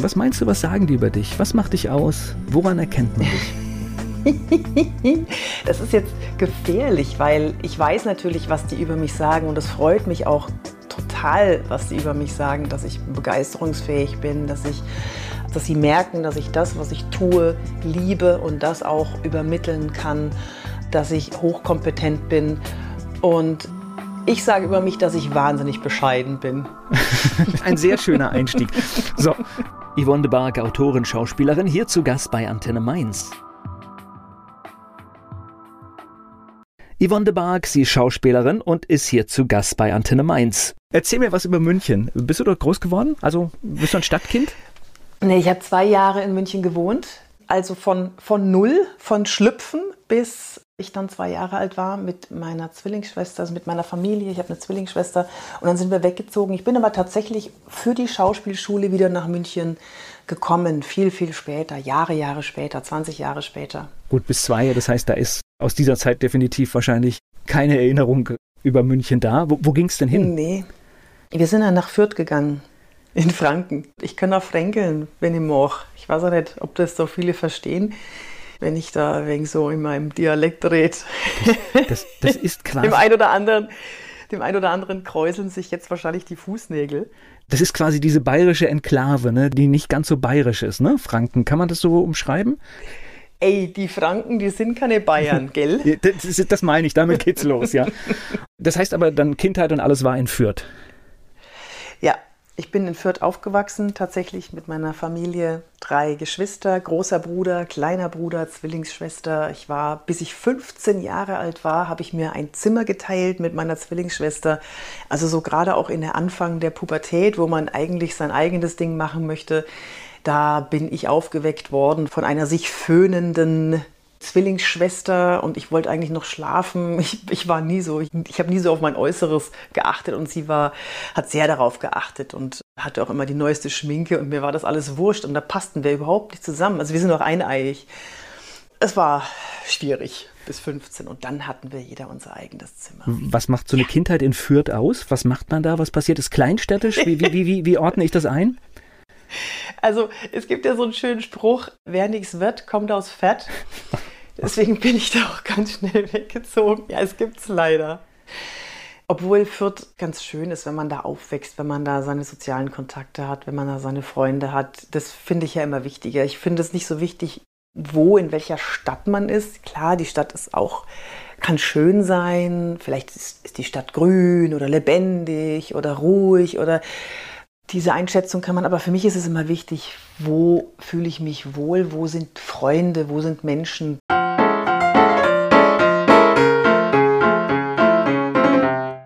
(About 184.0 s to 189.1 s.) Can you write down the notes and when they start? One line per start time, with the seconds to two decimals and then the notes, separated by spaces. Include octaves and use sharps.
184.10 F3 F#5
184.38 G#3 C#4 E4 A4
184.67 F3 F#5
184.80 F5
184.94 G#3 C#4 E4 A4 F#5
185.09 F5
185.17 C#5
185.23 F3 D5
185.51 G#3 C#4 E4 A4 D5
185.79 F3 D#5
186.08 G#3 C#4 E4 A4 A#4
186.36 C#3 A#4
186.64 F3 A3
186.92 C#3 G#4
187.21 F3 A3
187.49 C#3 G#4
187.77 F3 A3 E4
188.06 C#3 C#4
188.35 F3 A3 C4
188.44 C#4
188.53 C4
188.63 C3